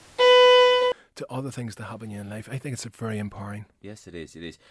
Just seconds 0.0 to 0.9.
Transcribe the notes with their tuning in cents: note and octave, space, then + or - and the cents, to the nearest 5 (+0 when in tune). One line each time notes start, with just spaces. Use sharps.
B4 +15